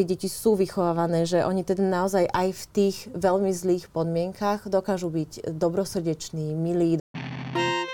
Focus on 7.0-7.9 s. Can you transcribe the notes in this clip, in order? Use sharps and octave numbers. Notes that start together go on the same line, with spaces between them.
E2 C3
F4 C5 A#5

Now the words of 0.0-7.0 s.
deti sú vychovávané, že oni teda naozaj aj v tých veľmi zlých podmienkach dokážu byť dobrosrdeční, milí,